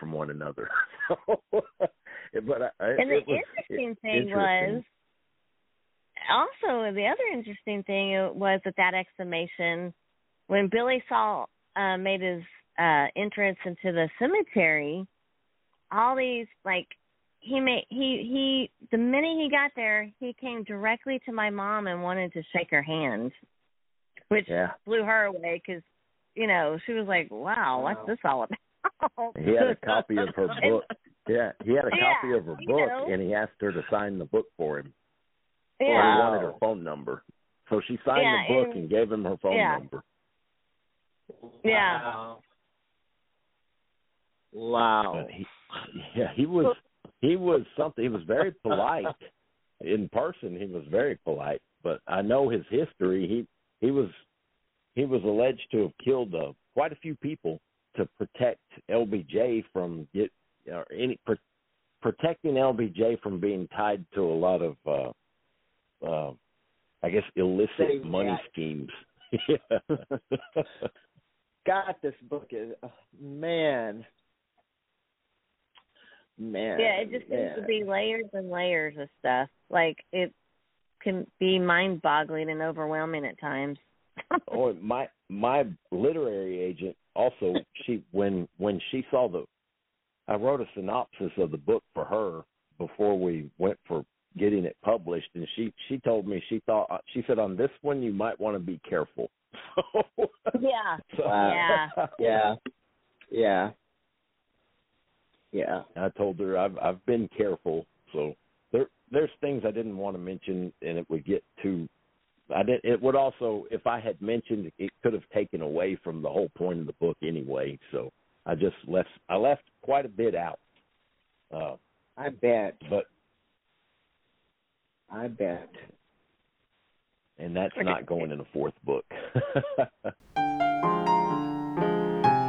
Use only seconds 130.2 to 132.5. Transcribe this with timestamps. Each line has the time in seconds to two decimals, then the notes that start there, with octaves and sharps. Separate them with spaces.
130.36 D3 G5
130.60 F5
130.83 F3 G#3 C6
131.06 A#5
131.30 D3
131.77 F3 G#3
132.24 C3 G#5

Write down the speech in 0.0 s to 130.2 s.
from one another. so, but I, And the it was interesting thing interesting. was also the other interesting thing was at that exhumation when Billie Sol uh, made his uh, entrance into the cemetery. All these like he made he he the minute he got there, he came directly to my mom and wanted to shake her hand, which yeah. blew her away because you know she was like, "Wow, what's this all about?" He had a copy of her book. Yeah, he had a Yeah, copy of her you book, know. and he asked her to sign the book for him. Or he wanted her phone number, so she signed Yeah, the book and- and gave him her phone yeah. number. Yeah. Wow. Wow. He, yeah, he was he was something. He was very polite in person. He was very polite, but I know his history. He he was he was alleged to have killed uh, quite a few people to protect LBJ from get or any pr- protecting LBJ from being tied to a lot of uh uh I guess illicit Say money that. schemes. yeah. God, this book is oh, man. Man. Yeah, it just seems to be layers and layers of stuff. Like it can be mind boggling and overwhelming at times. oh, my my literary agent also she when when she saw the I wrote a synopsis of the book for her before we went for getting it published and she she told me she thought uh, she said on this one you might want to be careful. So, yeah. so Yeah. Yeah. Yeah. Yeah. I told her I've I've been careful. So there there's things I didn't want to mention and it would get too I didn't it would also if I had mentioned it could have taken away from the whole point of the book anyway. So I just left I left quite a bit out. Uh, I bet. but I bet. and that's not going in the fourth book.